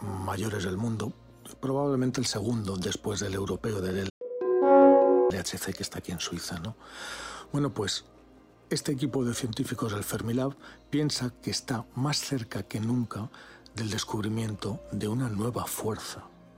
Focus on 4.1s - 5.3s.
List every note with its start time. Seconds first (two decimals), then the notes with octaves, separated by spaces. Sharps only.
4.21 B4
4.41 F#4
4.62 C#4 G#5
4.82 B4
5.02 F#4